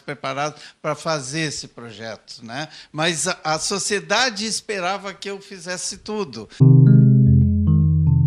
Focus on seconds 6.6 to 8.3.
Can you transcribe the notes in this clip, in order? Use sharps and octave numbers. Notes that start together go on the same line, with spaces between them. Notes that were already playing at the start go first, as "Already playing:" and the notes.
Already playing: C3 D#3
G#3
F2
D#3
C3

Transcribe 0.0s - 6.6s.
preparados para fazer esse projeto, né? Mas a, a, sociedade esperava que eu fizesse tudo.